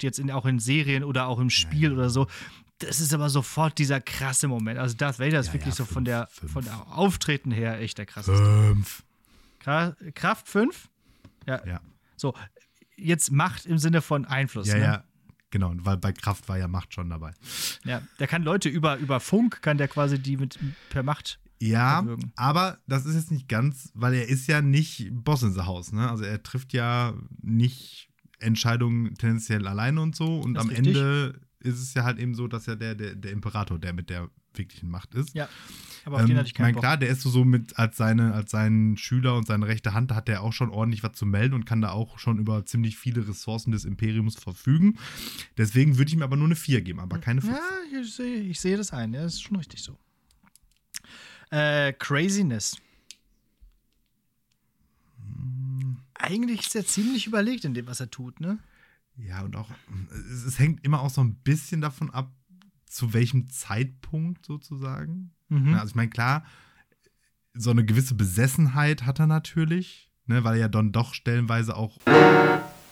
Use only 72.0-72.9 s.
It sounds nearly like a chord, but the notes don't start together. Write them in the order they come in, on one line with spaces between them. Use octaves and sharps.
A#2 D3 D#3 F#3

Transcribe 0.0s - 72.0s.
jetzt in, auch in Serien oder auch im Spiel oder so, das ist aber sofort dieser krasse Moment. Also Darth Vader ist Ja, wirklich ja, so von fünf, der fünf. von der Auftreten her echt der krasseste. Fünf. Kra Kraft 5? Ja. Ja. So, jetzt Macht im Sinne von Einfluss. Ja, ne? ja. Genau, weil bei Kraft war ja Macht schon dabei. ja. Der kann Leute über, über Funk, kann der quasi die mit per Macht. Ja, erwürgen. aber das ist jetzt nicht ganz, weil er ist ja nicht Boss in the House, ne? Also er trifft ja nicht Entscheidungen tendenziell alleine und so. Und am richtig. Ende ist es ja halt eben so, dass ja der, der, der Imperator, der mit der wirklichen Macht ist. Ja. Aber auf den hatte ich keinen mein, Bock. klar, der ist so, so mit als seine, als sein Schüler und seine rechte Hand hat er auch schon ordentlich was zu melden und kann da auch schon über ziemlich viele Ressourcen des Imperiums verfügen. Deswegen würde ich ihm aber nur eine 4 geben, aber keine 5. Ja, ich sehe, ich sehe das ein. Ja, das ist schon richtig so. Äh, Craziness. Eigentlich ist er ziemlich überlegt in dem, was er tut, ne? Ja, und auch, es, es hängt immer auch so ein bisschen davon ab, zu welchem Zeitpunkt sozusagen. Mhm. Also ich meine, klar, so eine gewisse Besessenheit hat er natürlich, ne, weil er ja dann doch stellenweise auch